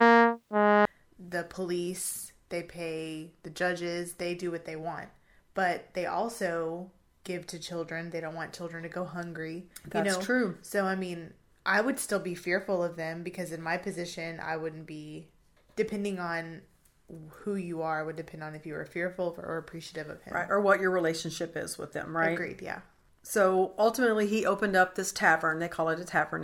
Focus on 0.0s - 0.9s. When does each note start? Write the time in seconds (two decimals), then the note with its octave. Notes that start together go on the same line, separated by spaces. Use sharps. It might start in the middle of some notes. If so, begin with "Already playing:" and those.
Already playing: A#3
0.54 G#3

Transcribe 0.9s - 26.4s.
the police, they pay the judges, they do what they want. But they also give to children. They don't want children to go hungry. That's you know? true. So I mean, I would still be fearful of them because in my position, I wouldn't be depending on who you are would depend on if you were fearful or appreciative of him. right or what your relationship is with them, right? Agreed, yeah. So ultimately, he opened up this tavern. They call it a tavern.